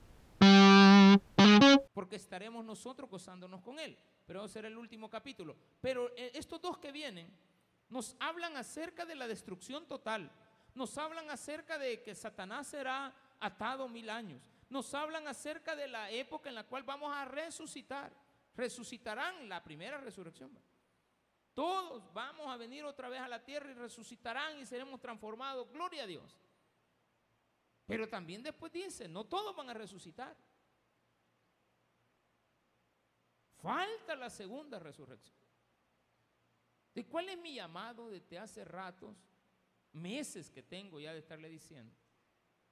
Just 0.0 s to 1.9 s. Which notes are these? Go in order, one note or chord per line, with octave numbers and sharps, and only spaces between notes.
G3
G3
G#3
C#4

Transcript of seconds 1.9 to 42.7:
Porque estaremos nosotros gozándonos con Él. Pero va a ser el último capítulo. Pero eh, estos dos que vienen nos hablan acerca de la destrucción total. Nos hablan acerca de que Satanás será atado mil años. Nos hablan acerca de la época en la cual vamos a resucitar. Resucitarán la primera resurrección. Todos vamos a venir otra vez a la tierra y resucitarán y seremos transformados. Gloria a Dios. Pero también después dice, no todos van a resucitar. Falta la segunda resurrección. ¿De cuál es mi llamado desde hace ratos, meses que tengo ya de estarle diciendo?